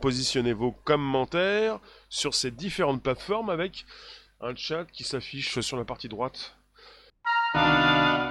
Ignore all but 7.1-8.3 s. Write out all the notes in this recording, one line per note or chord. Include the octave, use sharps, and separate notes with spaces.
A#5 F6
C2 D#3 B3 D4 F#4 D#5 F5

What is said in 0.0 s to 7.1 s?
positionnez vos commentaires sur ces différentes plateformes avec un chat qui s'affiche sur la partie droite